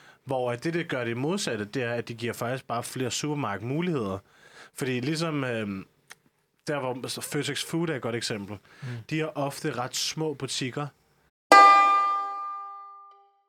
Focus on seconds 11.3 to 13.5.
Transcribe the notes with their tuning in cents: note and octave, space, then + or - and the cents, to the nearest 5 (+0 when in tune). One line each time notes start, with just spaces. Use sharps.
G4 +30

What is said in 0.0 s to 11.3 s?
Hvor at det, det gør det modsatte, det er, at de giver faktisk bare flere supermarkedmuligheder. Fordi ligesom øhm, der, hvor så Føtex Food er et godt eksempel, mm. de har ofte ret små butikker,